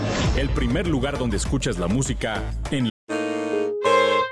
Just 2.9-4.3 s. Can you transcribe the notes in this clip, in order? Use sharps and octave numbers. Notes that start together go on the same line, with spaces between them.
A2 A#3 D#4
G#4
G#2 A4 A#4 C5 C#5 C6